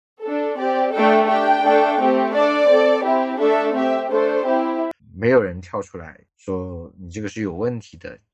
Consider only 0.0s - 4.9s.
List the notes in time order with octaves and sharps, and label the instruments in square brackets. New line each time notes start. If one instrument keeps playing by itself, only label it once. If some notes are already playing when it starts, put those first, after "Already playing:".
[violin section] D4 A4
C4 G4 D5
A3 D4 A4 G5
D4 G4 G5
A3 D4 A4
A3 C4 G4
D4 A4 D5
C4 A4
C4 E4 G4
A3 D4 A4 E5
C4 G4 E5
A3 D4 A4 C5
C4 E4 G4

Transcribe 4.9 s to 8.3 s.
没有人跳出来说你这个是有问题的。